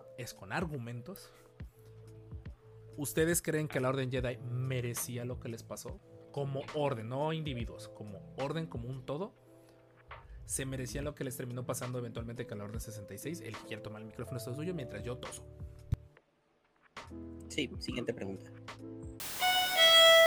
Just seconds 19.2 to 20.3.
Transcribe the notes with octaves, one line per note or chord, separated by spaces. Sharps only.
F#5
E5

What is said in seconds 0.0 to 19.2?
es con argumentos. ¿Ustedes creen que la Orden Jedi merecía lo que les pasó? Como orden, no individuos, como orden, como un todo. ¿Se merecía lo que les terminó pasando eventualmente con la Orden 66? El que quiere tomar el micrófono es todo suyo mientras yo toso. Sí, siguiente pregunta.